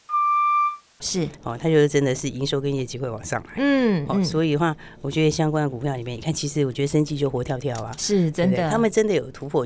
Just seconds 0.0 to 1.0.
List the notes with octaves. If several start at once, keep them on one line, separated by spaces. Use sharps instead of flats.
D6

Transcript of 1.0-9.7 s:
是哦，它就是真的是营收跟业绩会往上来。嗯，哦，所以的话，我觉得相关的股票里面，你看，其实我觉得生技就活跳跳啊，是真的他们真的有突破。